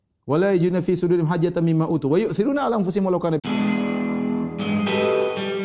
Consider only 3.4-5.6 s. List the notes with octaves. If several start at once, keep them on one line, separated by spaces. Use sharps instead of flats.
E2 G#3 D4
G2 G#3
F#4 G4 A4 B4 D#5
G3